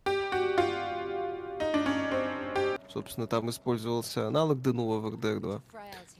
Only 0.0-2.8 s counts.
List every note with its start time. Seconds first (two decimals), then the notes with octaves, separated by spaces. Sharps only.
0.06 G4
0.32 F#4
0.58 F4
1.60 D#4
1.74 D4
1.86 C#4
2.11 C4
2.56 G4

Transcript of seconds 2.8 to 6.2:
Собственно, там использовался аналог Денува в RDR2. Frailty.